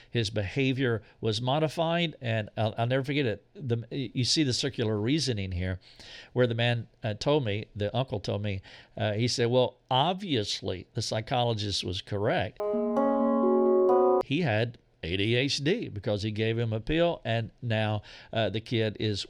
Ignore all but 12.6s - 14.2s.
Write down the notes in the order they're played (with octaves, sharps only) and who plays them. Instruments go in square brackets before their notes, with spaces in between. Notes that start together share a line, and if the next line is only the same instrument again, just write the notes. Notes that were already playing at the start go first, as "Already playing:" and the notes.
Already playing: [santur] G#3
[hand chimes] A#3
[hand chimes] A#3 [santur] C#4
[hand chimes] A#3
F#4
F#4
[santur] B3 [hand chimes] C5